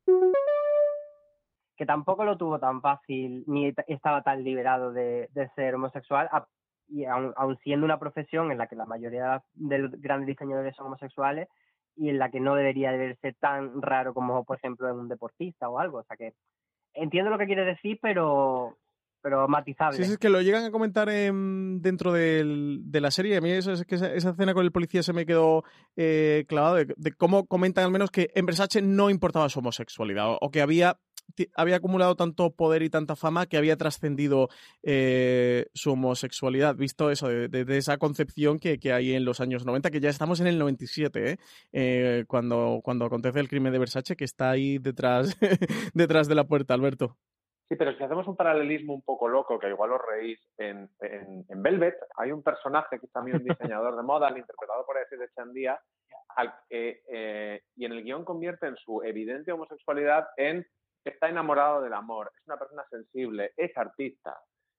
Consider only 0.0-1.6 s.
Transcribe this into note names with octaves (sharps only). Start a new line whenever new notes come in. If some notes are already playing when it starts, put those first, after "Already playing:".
F#4
F#4
C#5
D5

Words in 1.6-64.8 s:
que tampoco lo tuvo tan fácil ni estaba tan liberado de, de ser homosexual y aun, aun, siendo una profesión en la que la mayoría de los grandes diseñadores son homosexuales y en la que no debería de ser tan raro como, por ejemplo, en un deportista o algo. O sea que entiendo lo que quiere decir, pero pero matizable. Sí, es que lo llegan a comentar dentro de la serie. A mí eso, es que esa, escena con el policía se me quedó eh, clavado de, cómo comentan al menos que en Versace no importaba su homosexualidad o que había había acumulado tanto poder y tanta fama que había trascendido eh, su homosexualidad, visto eso, de, esa concepción que, que, hay en los años 90, que ya estamos en el 97, ¿eh? Eh, cuando, cuando acontece el crimen de Versace, que está ahí detrás, detrás de la puerta, Alberto. Sí, pero si hacemos un paralelismo un poco loco, que igual os reís, en, en, Velvet hay un personaje que es también un diseñador de moda, interpretado por ese de Chandía, al, eh, y en el guion convierte en su evidente homosexualidad en está enamorado del amor, es una persona sensible, es artista.